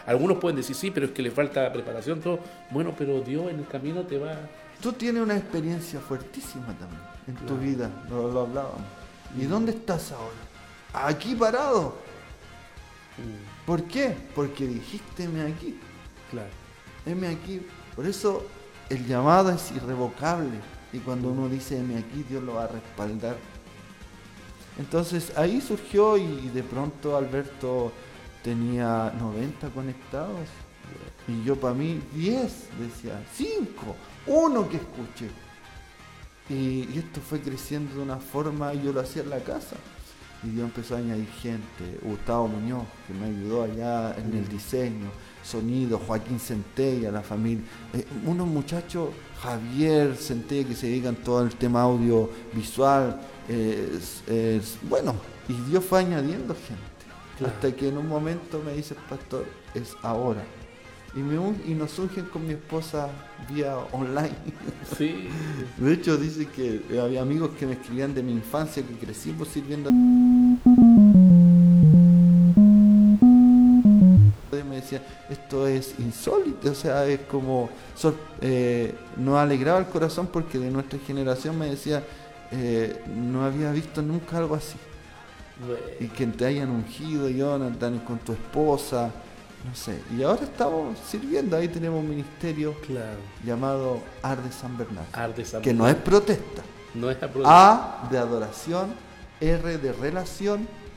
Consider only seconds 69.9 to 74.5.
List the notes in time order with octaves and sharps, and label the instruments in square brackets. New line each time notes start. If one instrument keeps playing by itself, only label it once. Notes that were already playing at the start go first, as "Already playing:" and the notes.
Already playing: [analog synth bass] B3
B3
B3
A#3
G#3
F#3
F3
D#3
F3
G#3
B3
G#3
F#3
G#2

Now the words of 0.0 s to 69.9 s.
Algunos pueden decir, sí, pero es que le falta preparación, todo. Bueno, pero Dios en el camino te va... Tú tienes una experiencia fuertísima también en tu vida, lo, lo hablábamos. ¿Y dónde estás ahora? Aquí parado. ¿Por qué? Porque dijiste, heme aquí, Claro. heme aquí. Por eso el llamado es irrevocable. Y cuando uno dice, heme aquí, Dios lo va a respaldar. Entonces ahí surgió y de pronto Alberto tenía 90 conectados. Y yo para mí 10, decía, 5, uno que escuche. Y, y esto fue creciendo de una forma y yo lo hacía en la casa. Y Dios empezó a añadir gente, Gustavo Muñoz, que me ayudó allá en el diseño, sonido, Joaquín Centella, la familia, eh, unos muchachos, Javier Centella, que se dedican todo el tema audiovisual, eh, es- es- bueno, y Dios fue añadiendo gente, Claro. hasta que en un momento me dice, pastor, es ahora. Y, me un- y nos surgen con mi esposa vía online. Sí. De hecho, dice que había amigos que me escribían de mi infancia, que crecimos sirviendo